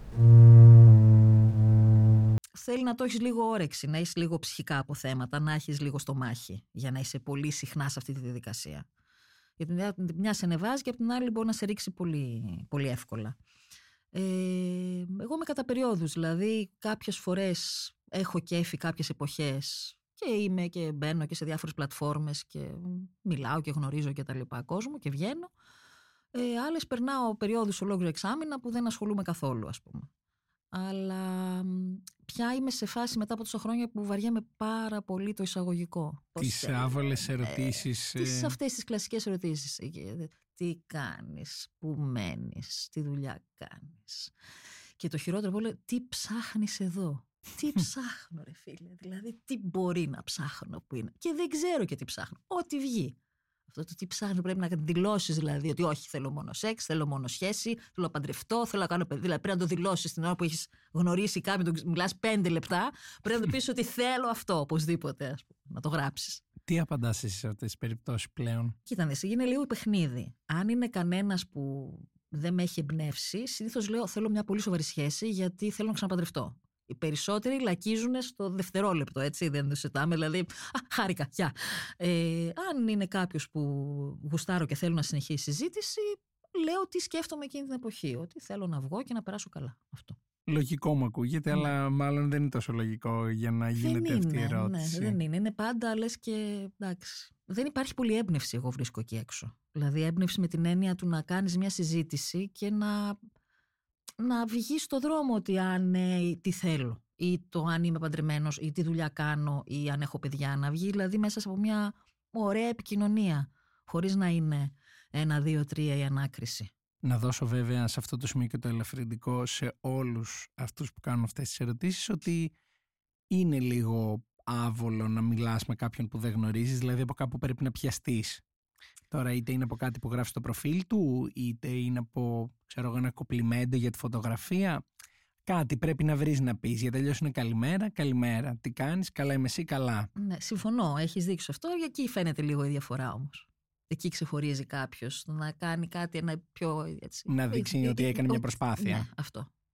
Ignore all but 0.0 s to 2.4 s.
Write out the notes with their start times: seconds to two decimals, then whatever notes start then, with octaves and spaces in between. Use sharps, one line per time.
0.16 A#2
0.87 A2
1.55 A2